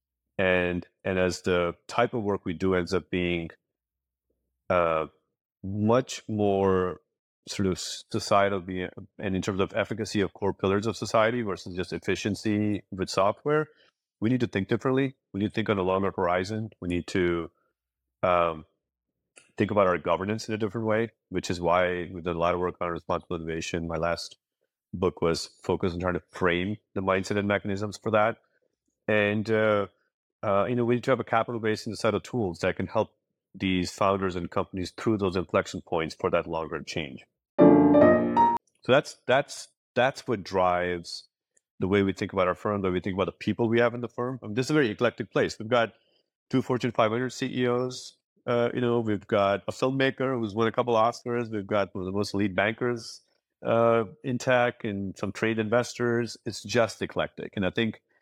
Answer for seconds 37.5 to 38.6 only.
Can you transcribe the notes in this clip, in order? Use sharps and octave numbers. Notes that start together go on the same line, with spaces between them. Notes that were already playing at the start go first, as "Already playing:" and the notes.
F#2 D3 F3 A3 D5
D5
A#1 D#5
A#5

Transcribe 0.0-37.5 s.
and and as the type of work we do ends up being uh, much more sort of societal and in terms of efficacy of core pillars of society versus just efficiency with software we need to think differently. We need to think on a longer horizon. We need to um, think about our governance in a different way, which is why we've done a lot of work on responsible innovation. My last book was focused on trying to frame the mindset and mechanisms for that. And uh, uh, you know, we need to have a capital base and a set of tools that can help these founders and companies through those inflection points for that longer change.